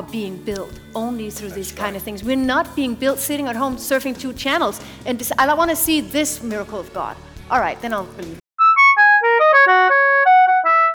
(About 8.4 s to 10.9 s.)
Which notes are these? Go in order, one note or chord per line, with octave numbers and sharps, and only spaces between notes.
E6
C#6
G#5
A#4
D#5
C#5
F#4
C#5
F#5
F#5
E5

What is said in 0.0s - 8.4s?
being built only through these kind of things. We're not being built sitting at home surfing two channels and just, I want to see this miracle of God. All right, then I'll believe